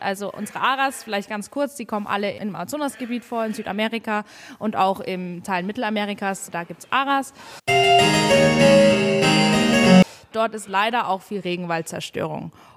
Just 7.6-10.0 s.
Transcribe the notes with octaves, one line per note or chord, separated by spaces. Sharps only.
C3 F5
F5
D#3 G#3 D#4 D#5
D#5
D#2 C#5
D#3 G#3 C#4
C3
D#3 G#3 C4 D#4
D#2 D#5
C#5
C#3 F#3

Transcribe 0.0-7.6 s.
Also unsere Aras, vielleicht ganz kurz, die kommen alle im Amazonasgebiet vor, in Südamerika und auch im Teil Mittelamerikas, da gibt's Aras.